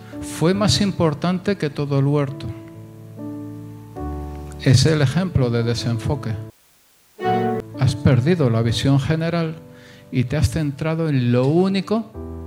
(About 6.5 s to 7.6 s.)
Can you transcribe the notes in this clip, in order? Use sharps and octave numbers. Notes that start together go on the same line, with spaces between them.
A#2 F#3 A3 F#4